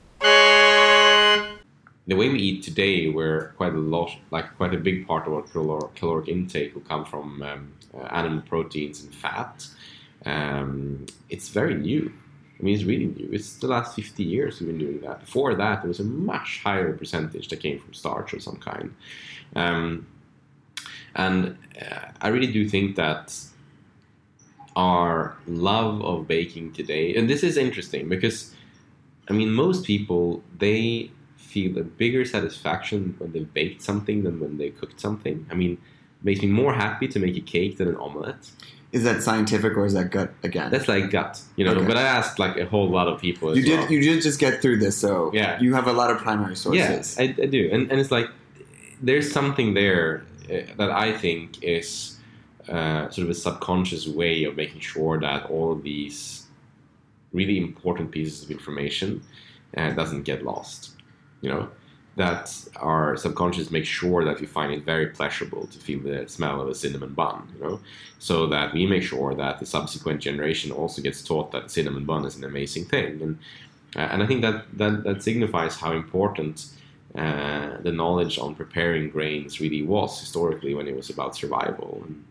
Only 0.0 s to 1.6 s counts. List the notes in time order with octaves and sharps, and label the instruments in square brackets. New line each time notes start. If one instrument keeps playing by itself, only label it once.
[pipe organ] G#3 C6 F#6 [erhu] C#5